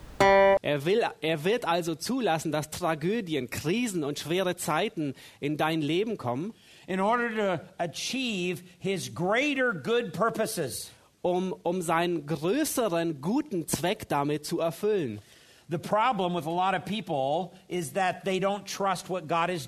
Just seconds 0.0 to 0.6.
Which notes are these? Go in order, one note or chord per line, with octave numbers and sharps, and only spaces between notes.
G3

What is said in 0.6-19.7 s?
Er, will, er wird also zulassen, dass Tragödien, Krisen und schwere Zeiten in dein Leben kommen, in order to achieve his greater good purposes. um, um seinen größeren guten Zweck damit zu erfüllen. The problem with a lot of people is that they don't trust what God is